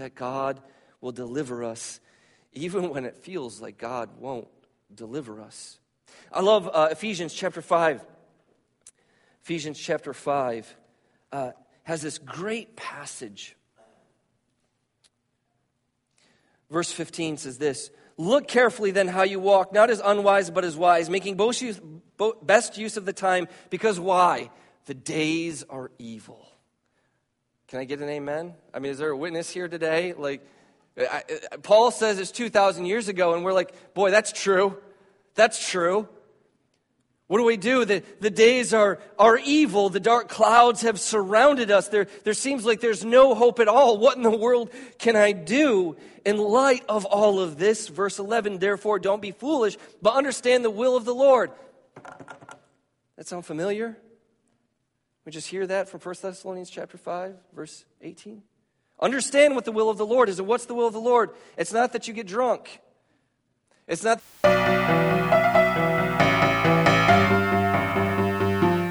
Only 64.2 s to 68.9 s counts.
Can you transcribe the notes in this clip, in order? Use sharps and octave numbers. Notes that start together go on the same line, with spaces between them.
B1 D5
B1
E3
B1
B1 E5
F5
B1 E5
E3
B1
A1
A1
E3
A1
G2 F5
G2
G2
A1
G2
G2
G2
F3